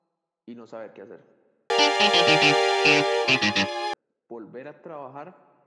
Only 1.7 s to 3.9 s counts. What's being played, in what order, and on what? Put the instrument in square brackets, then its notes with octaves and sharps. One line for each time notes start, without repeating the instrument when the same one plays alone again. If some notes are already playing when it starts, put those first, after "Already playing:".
Already playing: [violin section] G4 A#4 D5 F5 G#5
[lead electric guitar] D4
G#3
F3
D#3
D3
D3
[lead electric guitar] C3 [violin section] F4 G#4 D5 G#5
[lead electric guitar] G#2
G2